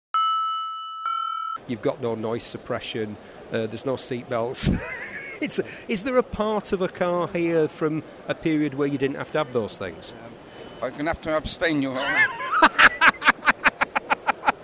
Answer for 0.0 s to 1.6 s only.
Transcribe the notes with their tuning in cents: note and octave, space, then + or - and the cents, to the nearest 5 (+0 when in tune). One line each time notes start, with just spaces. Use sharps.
E6 -15
E6 +40